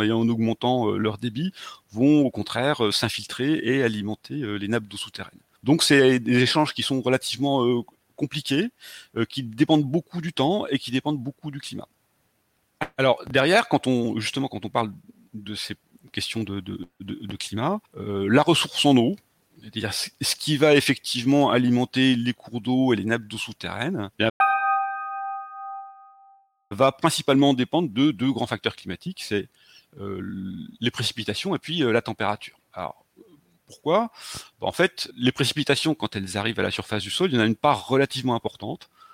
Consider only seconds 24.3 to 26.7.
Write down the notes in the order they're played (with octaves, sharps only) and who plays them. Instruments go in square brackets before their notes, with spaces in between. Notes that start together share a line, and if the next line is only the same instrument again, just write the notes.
[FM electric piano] G5 D#6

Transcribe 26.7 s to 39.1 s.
va principalement dépendre de deux grands facteurs climatiques, c'est euh, les précipitations et puis la température. Alors pourquoi? Ben, En fait, les précipitations, quand elles arrivent à la surface du sol, il y en a une part relativement importante.